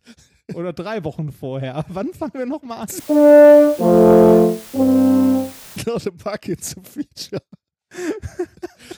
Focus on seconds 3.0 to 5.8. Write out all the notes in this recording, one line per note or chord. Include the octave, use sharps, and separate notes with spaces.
D4 D5
F3 A3
G2 C4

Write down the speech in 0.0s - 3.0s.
Oder drei Wochen vorher. Wann fangen wir nochmal an?